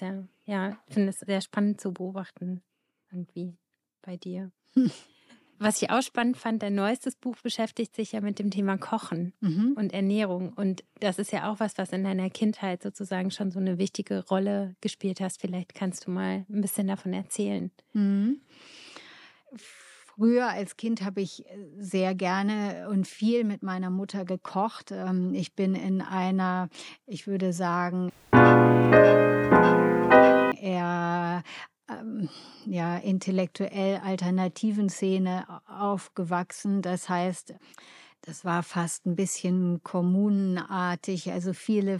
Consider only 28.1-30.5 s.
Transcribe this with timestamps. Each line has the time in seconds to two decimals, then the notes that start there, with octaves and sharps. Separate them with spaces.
28.33 B2 G#3 B3 D4 F4
28.92 G#3 D4 G#4 C5 D#5
29.51 F3 G#3 B3 F4
30.10 C4 G4 B4 D#5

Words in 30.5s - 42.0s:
eher ähm, ja, intellektuell alternativen Szene aufgewachsen. Das heißt, das war fast ein bisschen kommunenartig. Also viele